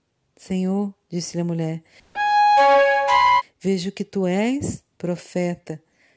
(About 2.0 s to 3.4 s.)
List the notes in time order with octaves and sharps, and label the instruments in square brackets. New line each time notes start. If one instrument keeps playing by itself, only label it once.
[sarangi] G#5
[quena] C#5
[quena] B5 [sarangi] C6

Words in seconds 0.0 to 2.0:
Senhor, disse-lhe a mulher,